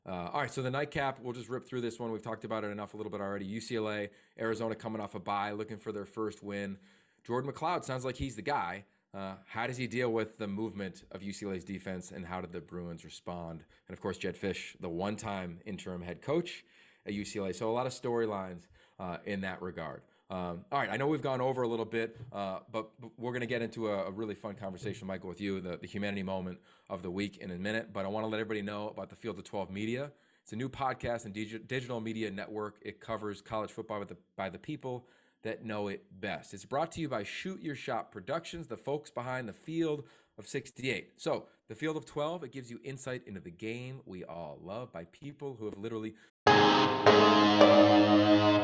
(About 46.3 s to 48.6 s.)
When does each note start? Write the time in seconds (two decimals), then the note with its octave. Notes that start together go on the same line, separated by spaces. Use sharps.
46.47 G#2 C3 G#4
47.06 G#2 C#3 A3
47.61 D5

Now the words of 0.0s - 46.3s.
All right, so the nightcap, we'll just rip through this one. We've talked about it enough a little bit already. UCLA, Arizona coming off a bye, looking for their first win. Jordan McCloud sounds like he's the guy. Uh, how does he deal with the movement of UCLA's defense, and how did the Bruins respond? And of course, Jedd Fisch, the one-time interim head coach at UCLA. So a lot of storylines uh, in that regard. Um, all right, I know we've gone over a little bit, uh, but, we're going to get into a, a, really fun conversation, Michael, with you, the, the humanity moment of the week in a minute. But I want to let everybody know about the Field of 12 Media. It's a new podcast and digi- digital media network. It covers college football the, by the people that know it best. It's brought to you by Shoot Your Shot Productions, the folks behind the Field of 68. So, the Field of 12, it gives you insight into the game we all love by people who have literally